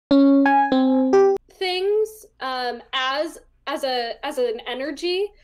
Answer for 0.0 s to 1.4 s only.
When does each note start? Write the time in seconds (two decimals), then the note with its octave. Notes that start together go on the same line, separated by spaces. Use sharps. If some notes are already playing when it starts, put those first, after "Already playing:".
0.11 C#4
0.46 G#5
0.72 C4
1.13 G4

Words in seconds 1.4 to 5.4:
things um as as a as an energy